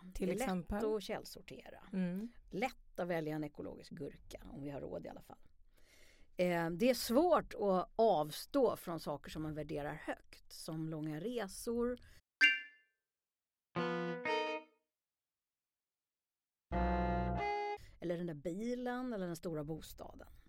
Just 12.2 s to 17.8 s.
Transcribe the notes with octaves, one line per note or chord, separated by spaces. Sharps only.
G6 A6 C7 D7 F7
F3 B3
D#4 A4 A#4
B1 F3
G#4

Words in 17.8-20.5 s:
eller den där bilen eller den stora bostaden.